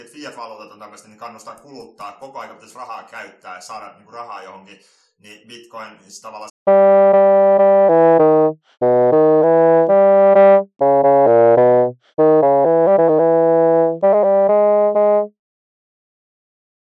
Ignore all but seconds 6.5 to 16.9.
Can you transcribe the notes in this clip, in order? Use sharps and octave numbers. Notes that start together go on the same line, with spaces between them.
G3
G3
G3
E3
D#3
B2
D#3
E3
G3
G3
C#3
C#3
A#2
B2
D#3
C#3
E3
G3
E3
D#3
E3
G3
G#3
G3
G#3
G#3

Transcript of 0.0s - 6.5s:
että fiat-valuutat on tämmöistä, niin kannustaa kuluttaa, koko ajan pitäisi rahaa käyttää ja saada niin rahaa johonkin, niin Bitcoin, siis tavallaan